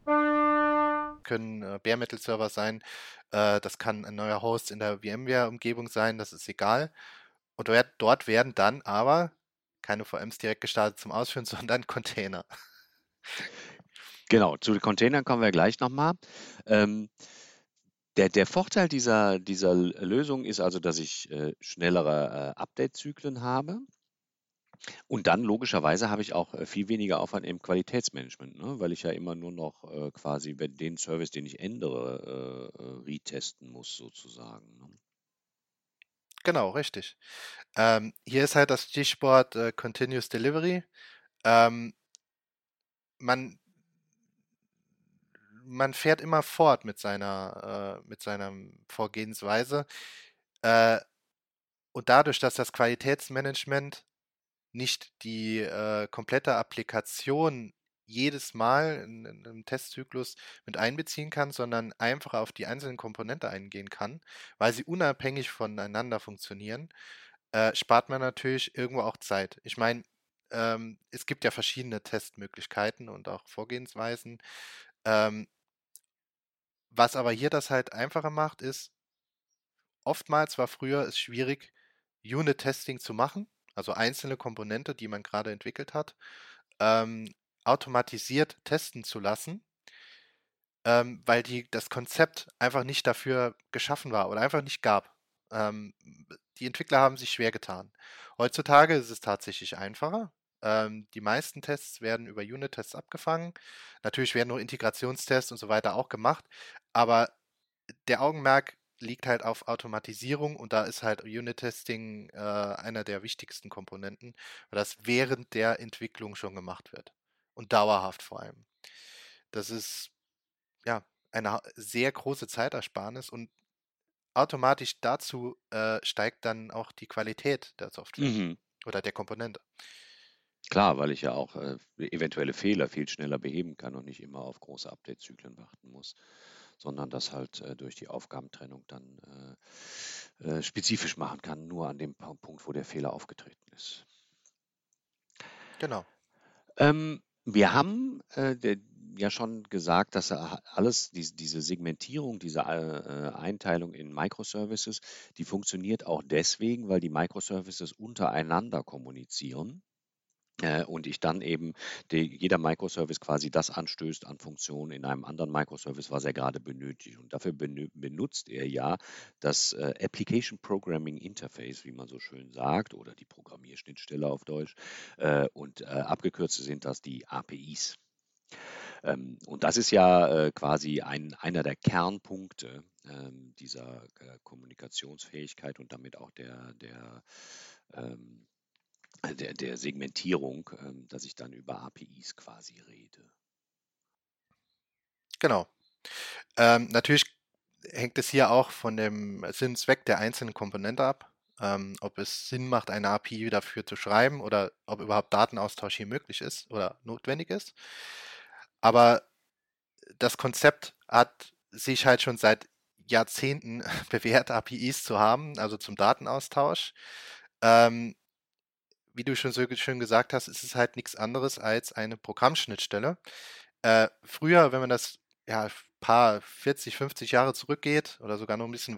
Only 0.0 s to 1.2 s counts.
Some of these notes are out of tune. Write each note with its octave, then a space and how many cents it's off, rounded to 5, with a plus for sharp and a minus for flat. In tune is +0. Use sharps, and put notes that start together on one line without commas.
D4 +25